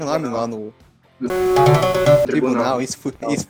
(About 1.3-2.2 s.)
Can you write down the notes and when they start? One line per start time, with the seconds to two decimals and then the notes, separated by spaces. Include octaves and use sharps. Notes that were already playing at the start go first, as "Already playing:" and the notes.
Already playing: F#3
1.56 C#3
1.66 D3
1.74 E3
1.82 F#3
1.95 F#3
2.06 D3